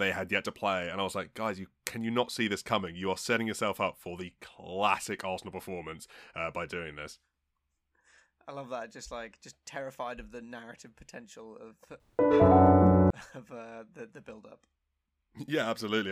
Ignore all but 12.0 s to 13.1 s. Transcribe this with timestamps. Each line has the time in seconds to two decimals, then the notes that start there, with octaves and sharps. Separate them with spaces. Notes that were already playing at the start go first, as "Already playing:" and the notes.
12.19 D4 B4
12.30 A4
12.40 F#2 E5
12.51 F#5
12.61 D4
12.82 F#3